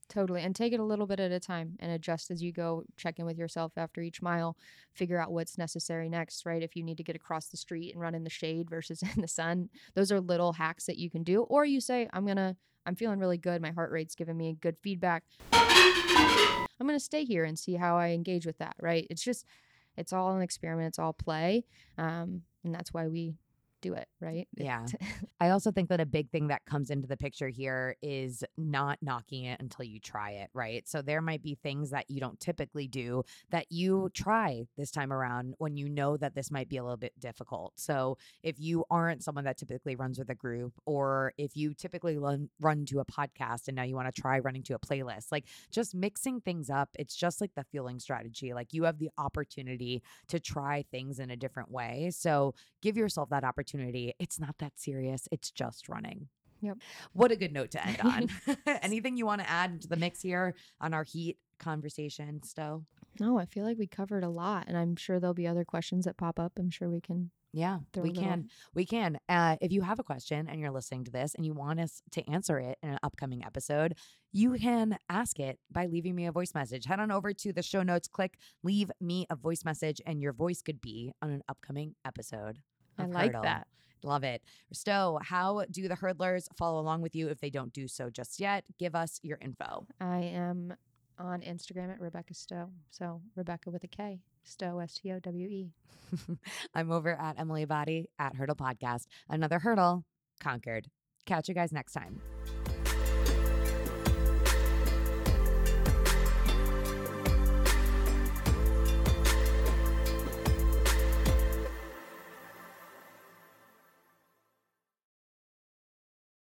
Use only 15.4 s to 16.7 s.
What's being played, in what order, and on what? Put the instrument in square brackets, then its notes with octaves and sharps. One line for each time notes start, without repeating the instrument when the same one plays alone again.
[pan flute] A#4 [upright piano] A#5
[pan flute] F4
F#4
F4
F4
[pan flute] D#4 [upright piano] B5
[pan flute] A#4
G#4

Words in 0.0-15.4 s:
Totally. And take it a little bit at a time and adjust as you go. Check in with yourself after each mile, figure out what's necessary next, right? If you need to get across the street and run in the shade versus in the sun, those are little hacks that you can do. Or you say, I'm going to I'm feeling really good. My heart rate's giving me good feedback.